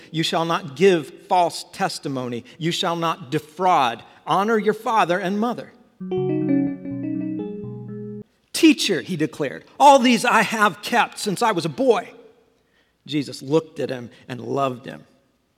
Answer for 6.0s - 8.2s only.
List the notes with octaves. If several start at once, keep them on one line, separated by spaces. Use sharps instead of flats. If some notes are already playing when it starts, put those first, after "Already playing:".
Already playing: F#3
F#4
C#3
D#4
F#3
C#4
F#3 C#4
C#4
B2
D#4
F#3
D#4
G#3 G#4
B2
G#3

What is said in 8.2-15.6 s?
Teacher, he declared, all these I have kept since I was a boy. Jesus looked at him and loved him.